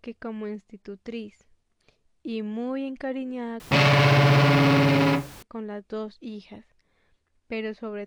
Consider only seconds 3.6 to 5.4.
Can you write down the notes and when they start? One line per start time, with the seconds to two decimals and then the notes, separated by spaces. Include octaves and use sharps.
3.72 C#3 D4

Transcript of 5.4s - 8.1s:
con las dos hijas, pero sobre